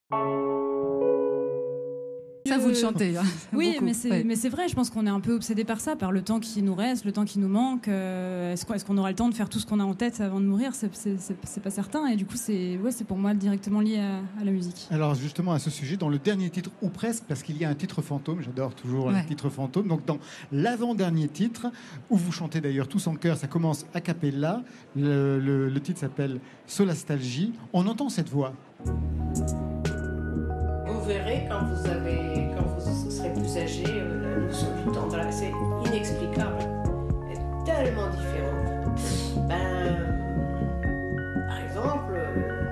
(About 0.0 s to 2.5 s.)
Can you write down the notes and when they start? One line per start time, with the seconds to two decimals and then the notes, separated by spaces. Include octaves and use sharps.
0.12 C#3 E5 A5 C#6
1.01 B4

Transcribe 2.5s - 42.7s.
Ça, vous le chantez. hein, Oui, beaucoup. mais c'est Ouais. mais c'est vrai. Je pense qu'on est un peu obsédé par ça, par le temps qui nous reste, le temps qui nous manque. Euh, Est-ce qu'on est-ce qu'on aura le temps de faire tout ce qu'on a en tête avant de mourir? C'est- C'est c'est- c'est pas certain. Et du coup, c'est ouais, c'est pour moi directement lié à, à la musique. Alors justement à ce sujet, dans le dernier titre, ou presque, parce qu'il y a un titre fantôme, j'adore toujours Ouais. les titres fantômes, donc dans l'avant-dernier titre, où vous chantez d'ailleurs tous en chœur, ça commence a cappella, le, le- le titre s'appelle Solastalgie, on entend cette voix. Vous verrez quand vous avez, quand vous serez plus âgé, euh, la notion du temps, voilà, c'est inexplicable, Elle est tellement différente. Ben, par exemple,